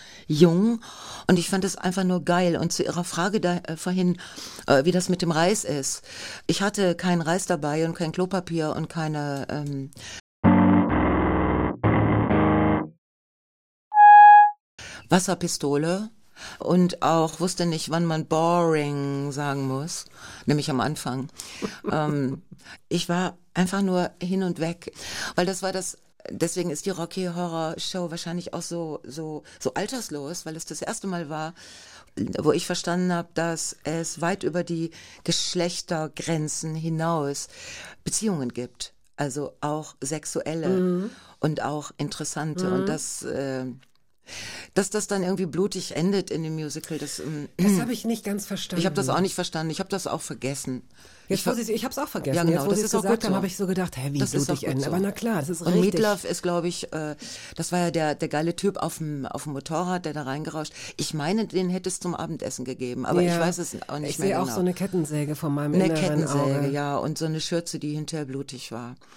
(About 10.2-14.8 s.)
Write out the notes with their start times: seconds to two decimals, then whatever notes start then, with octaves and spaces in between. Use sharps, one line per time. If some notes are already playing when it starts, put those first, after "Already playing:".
10.44 G2 F#3 A#3 D4
10.89 E1 B1
11.84 D1 A1 G#2
12.30 D#2 G#2
13.95 G#5